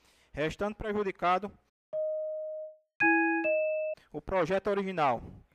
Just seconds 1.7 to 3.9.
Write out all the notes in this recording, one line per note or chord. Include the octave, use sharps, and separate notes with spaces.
D#5
E4 G#5 G#6 D#7
D#5 E7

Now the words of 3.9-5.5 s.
o projeto original.